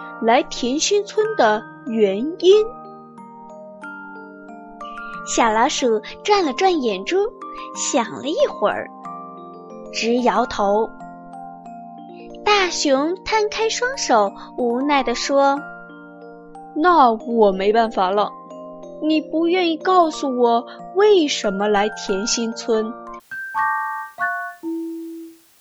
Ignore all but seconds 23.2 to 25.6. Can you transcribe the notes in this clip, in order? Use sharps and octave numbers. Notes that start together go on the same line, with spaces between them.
G6
A5 C#6 D6 G6 A#6
F5 C#6 F#6 A6
E4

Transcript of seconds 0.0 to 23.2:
来甜心村的原因。”小老鼠转了转眼珠，想了一会儿，直摇头。大熊摊开双手，无奈地说：“那我没办法了。”你不愿意告诉我为什么来甜心村，